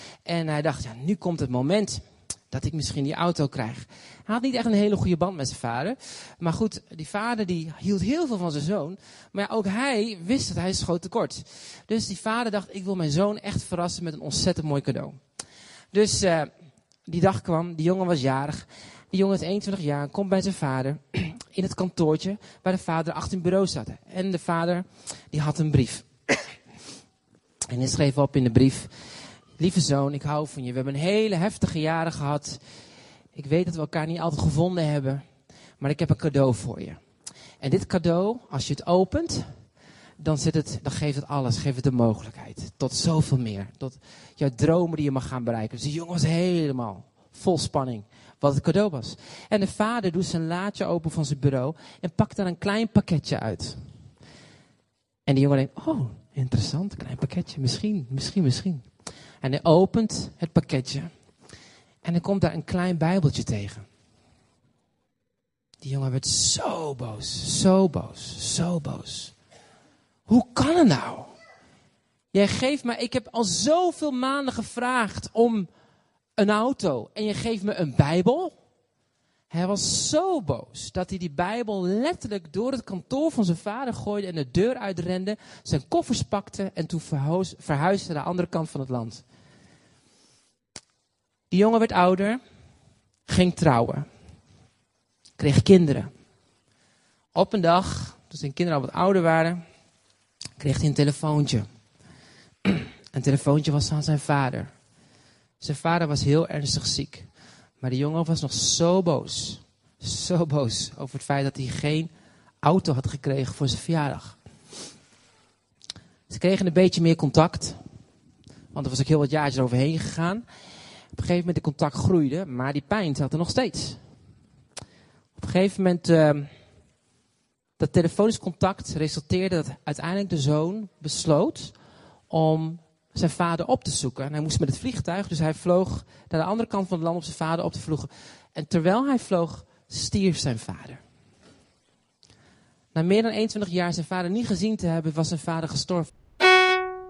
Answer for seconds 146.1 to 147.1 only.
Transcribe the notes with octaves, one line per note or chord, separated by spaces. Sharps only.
F#4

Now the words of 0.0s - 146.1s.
En hij dacht, ja, nu komt het moment dat ik misschien die auto krijg. Hij had niet echt een hele goede band met zijn vader. Maar goed, die vader die hield heel veel van zijn zoon. Maar ook hij wist dat hij schoot tekort. Dus die vader dacht, ik wil mijn zoon echt verrassen met een ontzettend mooi cadeau. Dus eh, die dag kwam, die jongen was jarig. Die jongen is 21 jaar, komt bij zijn vader in het kantoortje waar de vader achter het bureau zat. En de vader die had een brief. En hij schreef op in de brief, lieve zoon, ik hou van je. We hebben een hele heftige jaren gehad. Ik weet dat we elkaar niet altijd gevonden hebben, maar ik heb een cadeau voor je. En dit cadeau, als je het opent, dan, zit het, dan geeft het alles, geeft het de mogelijkheid. Tot zoveel meer. Tot jouw dromen die je mag gaan bereiken. Dus die jongen was helemaal vol spanning wat het cadeau was. En de vader doet zijn laadje open van zijn bureau en pakt daar een klein pakketje uit. En die jongen denkt, oh, interessant, klein pakketje, misschien, misschien, misschien. En hij opent het pakketje en hij komt daar een klein bijbeltje tegen. Die jongen werd zo boos, zo boos, zo boos. Hoe kan het nou? Jij geeft me, ik heb al zoveel maanden gevraagd om een auto en je geeft me een Bijbel. Hij was zo boos dat hij die Bijbel letterlijk door het kantoor van zijn vader gooide en de deur uitrende, zijn koffers pakte en toen verhuis- verhuisde naar de andere kant van het land. Die jongen werd ouder, ging trouwen, kreeg kinderen. Op een dag, toen zijn kinderen al wat ouder waren, kreeg hij een telefoontje. Een telefoontje was van zijn vader. Zijn vader was heel ernstig ziek. Maar de jongen was nog zo boos. Zo boos over het feit dat hij geen auto had gekregen voor zijn verjaardag. Ze kregen een beetje meer contact. Want er was ook heel wat jaartjes overheen gegaan. Op een gegeven moment de contact groeide, maar die pijn zat er nog steeds. Op een gegeven moment, uh, dat telefonisch contact resulteerde dat uiteindelijk de zoon besloot om zijn vader op te zoeken. En hij moest met het vliegtuig, dus hij vloog naar de andere kant van het land om zijn vader op te vloegen. En terwijl hij vloog, stierf zijn vader. Na meer dan 21 jaar zijn vader niet gezien te hebben, was zijn vader gestorven